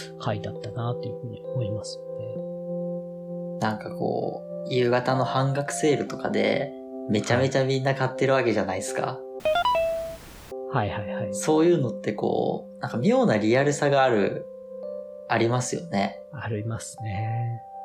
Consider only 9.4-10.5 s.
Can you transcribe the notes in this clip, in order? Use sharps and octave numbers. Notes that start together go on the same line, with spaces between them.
D#5
F5
B5
E5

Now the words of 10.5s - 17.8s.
はいはいはい。そういうのってこう、なんか妙なリアルさがある、ありますよね。ありますね。